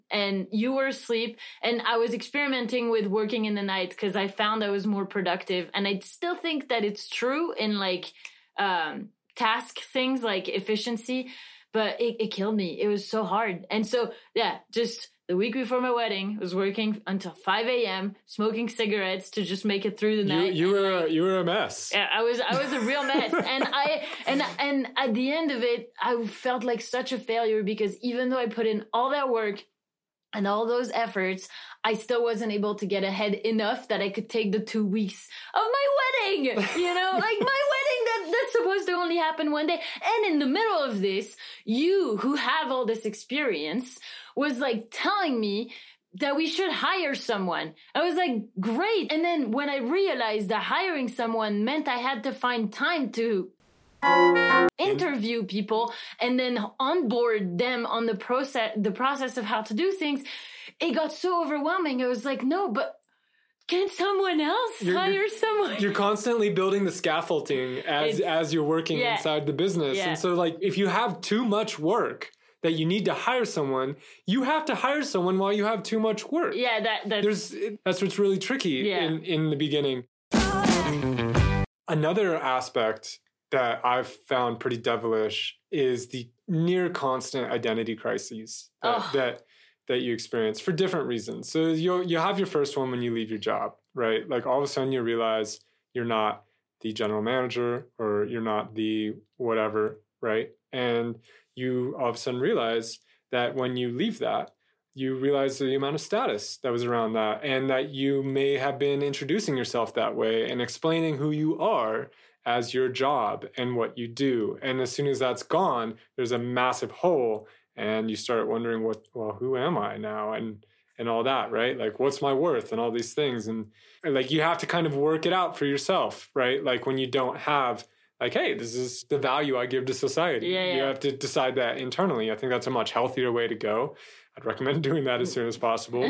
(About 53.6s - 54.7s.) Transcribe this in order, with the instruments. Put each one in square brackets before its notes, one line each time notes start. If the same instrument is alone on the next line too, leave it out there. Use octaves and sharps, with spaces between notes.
[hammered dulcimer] F3 C#4 [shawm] B5
[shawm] A#4
[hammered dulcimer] C4 F4 F#4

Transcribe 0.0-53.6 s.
And you were asleep and I was experimenting with working in the night because I found I was more productive and I still think that it's true in like um task things like efficiency but it, it killed me. It was so hard. And so, yeah, just the week before my wedding, I was working until 5 a.m., smoking cigarettes to just make it through the night. you were a, you were a mess. Yeah, I was I was a real mess, and I and and at the end of it, I felt like such a failure because even though I put in all that work and all those efforts, I still wasn't able to get ahead enough that I could take the two weeks of my wedding. You know, like my wedding that's supposed to only happen one day, and in the middle of this, you who have all this experience was like telling me that we should hire someone. I was like, great. And then when I realized that hiring someone meant I had to find time to